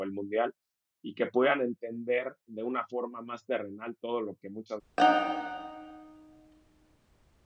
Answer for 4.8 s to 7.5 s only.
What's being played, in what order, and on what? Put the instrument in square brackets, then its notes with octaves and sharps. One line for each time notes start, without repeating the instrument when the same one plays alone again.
[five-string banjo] D#4 F#5 G5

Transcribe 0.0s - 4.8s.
el mundial y que puedan entender de una forma más terrenal todo lo que muchas